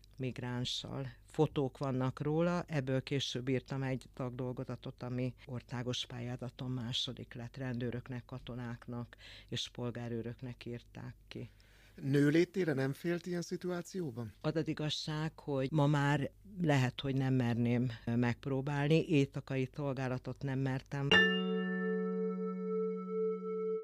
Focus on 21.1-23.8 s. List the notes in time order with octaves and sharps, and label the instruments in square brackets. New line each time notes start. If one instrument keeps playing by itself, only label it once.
[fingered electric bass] F#3 [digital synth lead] A4 [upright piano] A6 F7